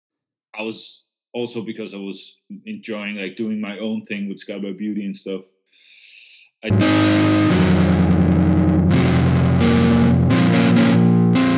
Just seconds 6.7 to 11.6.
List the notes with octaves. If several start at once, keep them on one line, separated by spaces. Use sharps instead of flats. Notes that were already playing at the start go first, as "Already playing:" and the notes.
Already playing: G#2 F#3
C4 D#4
F2 D#3 F#3
F2 C3 F#3
A#3
A#2 F3 C4
A#3 C#4
A#3 C#4
C4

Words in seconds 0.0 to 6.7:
I was also because I was enjoying like doing my own thing with Scarred by Beauty and stuff. I